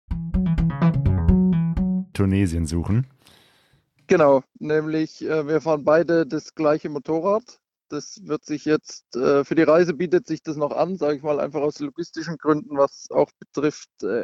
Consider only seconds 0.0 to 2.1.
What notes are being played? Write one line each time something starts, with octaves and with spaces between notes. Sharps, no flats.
E3
F#3
E3
E3
C#3
E3
C#3
F#2
E2
F#3
E3
F#3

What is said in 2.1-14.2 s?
Tunesien suchen. Genau, nämlich äh, wir fahren beide das gleiche Motorrad. Das wird sich jetzt, äh, für die Reise bietet sich das noch an, sage ich mal, einfach aus logistischen Gründen, was auch betrifft äh,